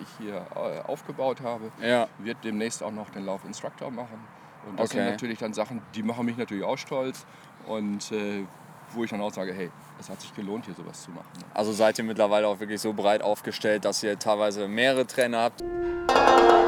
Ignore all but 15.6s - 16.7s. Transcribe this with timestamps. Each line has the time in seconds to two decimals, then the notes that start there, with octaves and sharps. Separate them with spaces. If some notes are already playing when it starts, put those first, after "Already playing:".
Already playing: F4
16.09 C4
16.15 C#4 F4
16.27 C4
16.38 A#3
16.49 A3